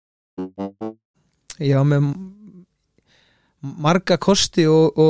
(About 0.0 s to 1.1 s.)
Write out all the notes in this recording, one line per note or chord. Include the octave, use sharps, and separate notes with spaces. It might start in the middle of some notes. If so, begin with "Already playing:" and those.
F#2
G2
A2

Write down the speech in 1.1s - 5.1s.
Ég var með marga kosti og,